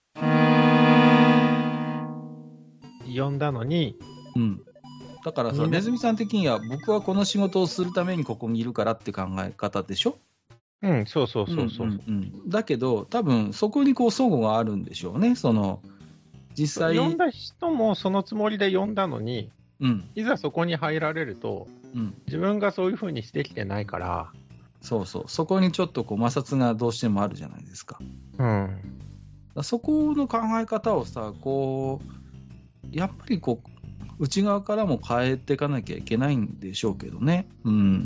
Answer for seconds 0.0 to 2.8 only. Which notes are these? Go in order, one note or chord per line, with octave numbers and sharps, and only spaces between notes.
D#3 A#3 B3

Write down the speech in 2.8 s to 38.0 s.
呼んだのに、うん。だからさ、ネズミさん的には僕はこの仕事をするためにここにいるからって考え方でしょ？うん、そうそうそうそう。んんうんだけど、多分そこにこう、相互があるんでしょうね。その、実際、呼んだ人もそのつもりで呼んだのに、うん、いざそこに入られると、うん。自分がそういう風にしてきてないから、そうそう。そこにちょっとこう摩擦がどうしてもあるじゃないですか。うん。らそこの考え方をさ、こう、やっぱりこう、内側からも変えていかなきゃいけないんでしょうけどね。うん。